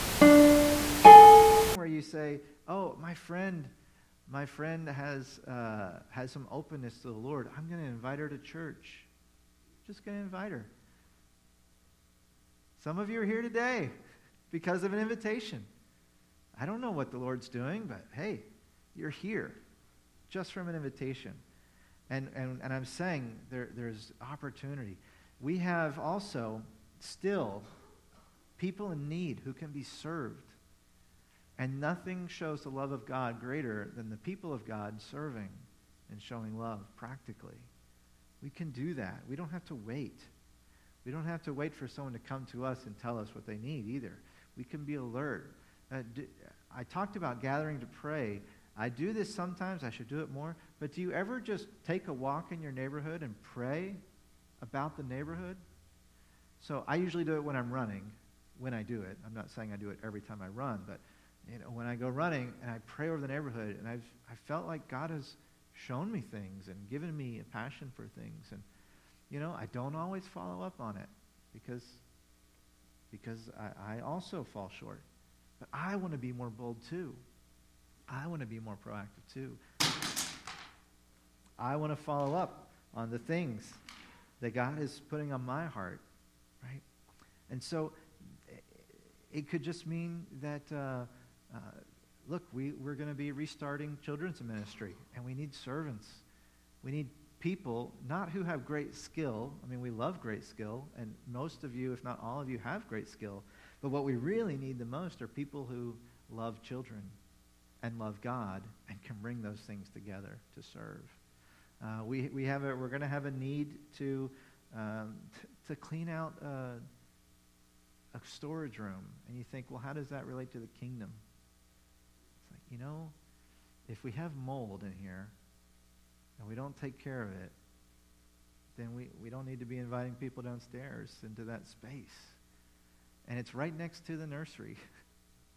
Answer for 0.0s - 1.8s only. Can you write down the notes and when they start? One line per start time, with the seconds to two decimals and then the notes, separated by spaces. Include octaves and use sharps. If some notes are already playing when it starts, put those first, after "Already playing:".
0.21 D4
1.04 G#4 A4 G#5